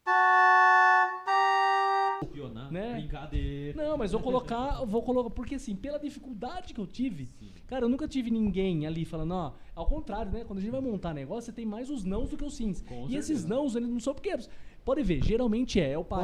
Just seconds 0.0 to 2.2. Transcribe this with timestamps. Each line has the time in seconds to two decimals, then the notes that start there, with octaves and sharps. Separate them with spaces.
0.07 F#4 A5
1.27 G4 A#5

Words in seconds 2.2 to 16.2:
espionar. né? Brincadeira. Não, mas vou colocar, vou colocar, porque assim, pela dificuldade que eu tive, cara, eu nunca tive ninguém ali falando, ó, ao contrário, né? Quando a gente vai montar negócio, você tem mais os nãos do que os sims. Com e esses certeza. nãos, eles não são pequenos. Pode ver, geralmente é, é o pai.